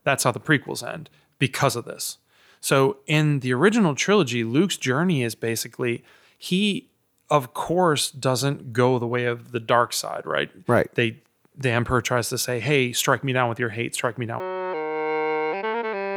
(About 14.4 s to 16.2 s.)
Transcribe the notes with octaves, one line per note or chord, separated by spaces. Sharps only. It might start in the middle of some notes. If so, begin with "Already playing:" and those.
Already playing: F#3
D#3
G3
A3
A#3
A3
G3